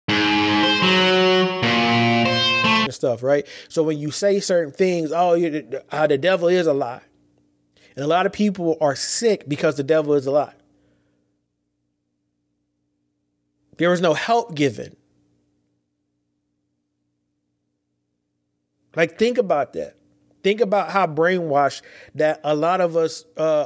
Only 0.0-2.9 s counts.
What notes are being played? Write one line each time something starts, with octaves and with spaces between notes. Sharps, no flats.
G#2
C5
F#3
A#2
C5
A3